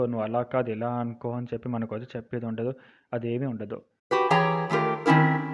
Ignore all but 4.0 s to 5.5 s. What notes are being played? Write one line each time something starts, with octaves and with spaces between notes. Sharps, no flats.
F#4 G4 B4
E3 G4 G#4 C#5 G5 A#5
D#3 A3 F4 G4 A#4
D#3 C4 C#4 E4 A#4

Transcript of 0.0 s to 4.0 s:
నువ్వు అలా కాదు ఇలా అనుకో అని చెప్పి మనకు వచ్చి చెప్పేది ఉండదు. అది ఏమీ ఉండదు.